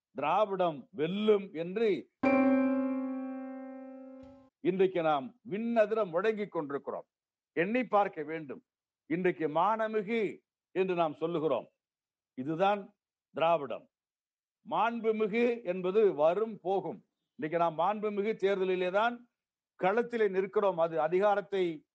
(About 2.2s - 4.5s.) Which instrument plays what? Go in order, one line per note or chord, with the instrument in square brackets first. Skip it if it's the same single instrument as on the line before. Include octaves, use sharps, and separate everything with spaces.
[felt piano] C4 C#4 D7